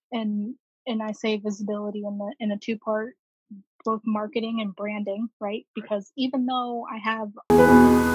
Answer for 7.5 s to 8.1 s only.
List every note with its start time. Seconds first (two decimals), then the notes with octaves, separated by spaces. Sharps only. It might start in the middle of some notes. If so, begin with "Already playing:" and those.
Already playing: E2 G#4
7.58 B4
7.68 B2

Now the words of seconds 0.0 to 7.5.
And and I say visibility in the in a two part, both marketing and branding, right? Because even though I have